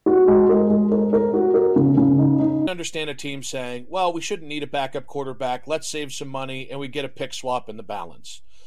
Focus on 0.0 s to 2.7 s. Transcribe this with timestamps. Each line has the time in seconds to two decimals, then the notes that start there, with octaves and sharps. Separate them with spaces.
0.06 F#4
0.28 G#3
0.49 A#4
0.70 G#3
0.92 A#4
1.13 A#4
1.34 F#4
1.54 A#4
1.76 C#3
1.97 C#3
2.18 D#4
2.39 D#4